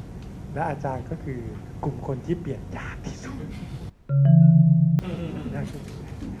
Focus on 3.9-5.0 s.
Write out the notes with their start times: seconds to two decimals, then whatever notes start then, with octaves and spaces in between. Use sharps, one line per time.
4.09 C#3
4.25 E3
4.42 D3